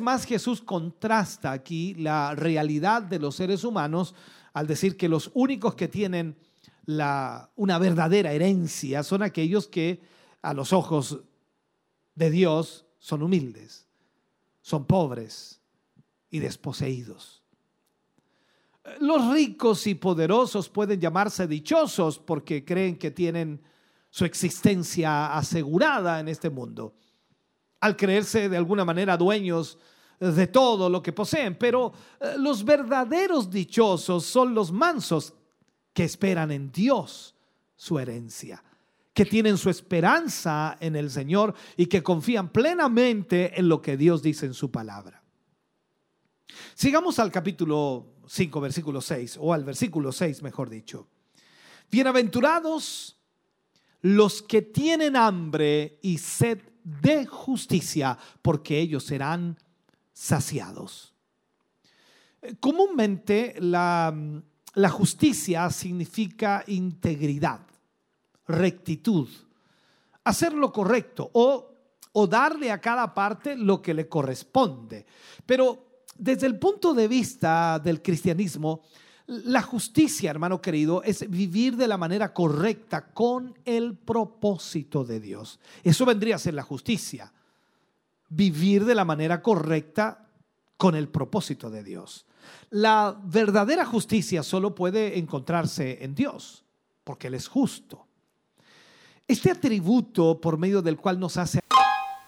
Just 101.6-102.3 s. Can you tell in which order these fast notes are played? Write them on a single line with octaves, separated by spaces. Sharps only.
D#6 C6 G5 G#5